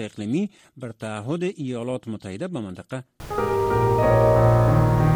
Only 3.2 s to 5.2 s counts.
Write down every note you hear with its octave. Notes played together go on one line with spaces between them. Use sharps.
G#4
G#2 G4 A#4
A#1 G4 A#4
D#5
A#1 A#4 C#5
A#1
D#3
D#3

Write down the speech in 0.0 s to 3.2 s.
اقلیمی بر تعهد ایالات متحده به منطقه